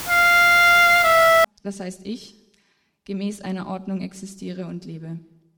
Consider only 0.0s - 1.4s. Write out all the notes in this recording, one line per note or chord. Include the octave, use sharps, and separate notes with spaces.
F5
E5